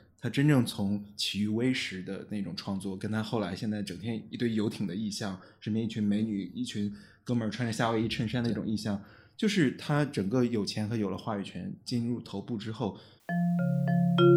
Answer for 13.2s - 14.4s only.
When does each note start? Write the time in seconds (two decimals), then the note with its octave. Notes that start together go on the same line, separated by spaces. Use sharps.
13.29 F3
13.59 C#3
13.88 F3
14.18 C#3 F4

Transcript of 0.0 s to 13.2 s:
他真正从起于微时的那种创作，跟他后来现在整天一堆游艇的意象，身边一群美女，一群哥们儿穿着夏威夷衬衫的那种意象，就是他整个有钱和有了话语权进入头部之后。